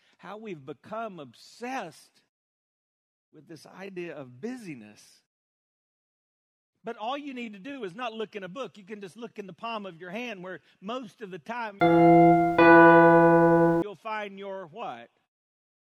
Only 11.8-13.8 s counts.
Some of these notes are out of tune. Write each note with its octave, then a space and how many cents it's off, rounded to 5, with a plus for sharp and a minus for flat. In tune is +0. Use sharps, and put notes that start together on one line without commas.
E3 +30 F5 +0
E3 +35 B4 +0